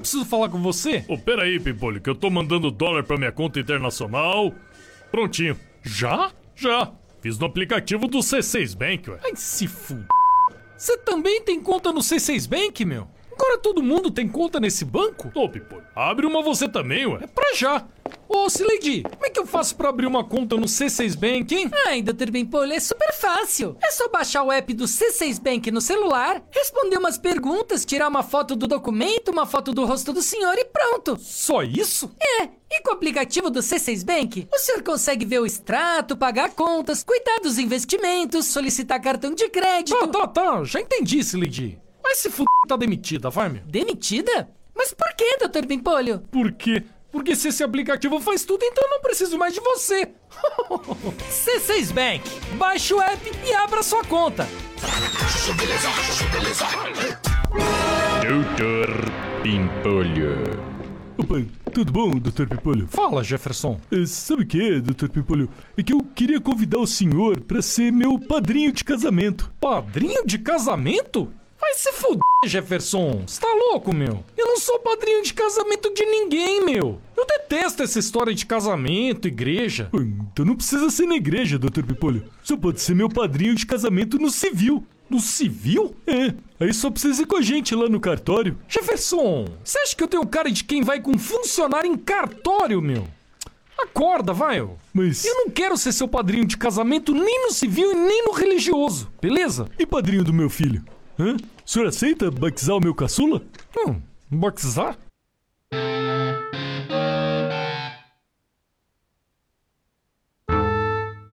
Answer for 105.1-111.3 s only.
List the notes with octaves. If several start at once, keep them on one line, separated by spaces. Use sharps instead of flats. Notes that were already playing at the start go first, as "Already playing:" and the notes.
C3 A4
C#3 C5
D#3 A#3 D#4 C#5
F#5 A5
E2 G#2 A4